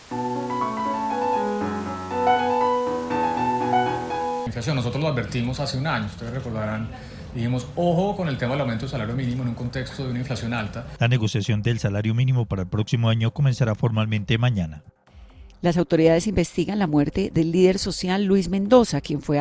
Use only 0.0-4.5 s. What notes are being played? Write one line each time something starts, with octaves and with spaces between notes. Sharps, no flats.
B2 A5
C#4
B5
A3 C#6
B5
C#4
A5
B3 G#5
A5
G#3 G#5
F#2
F#2
B3 A5
F#5
B3 G#5
A5
B3 B5
E2
E2 A5
G#5
B2 A5
B2 G#5
F#5
E2 G#5
B3 G#5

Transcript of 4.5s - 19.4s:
inflación. Nosotros lo advertimos hace un año, ustedes recordarán, dijimos, ojo con el tema del aumento del salario mínimo en un contexto de una inflación alta. La negociación del salario mínimo para el próximo año comenzará formalmente mañana. Las autoridades investigan la muerte del líder social Luis Mendoza, quien fue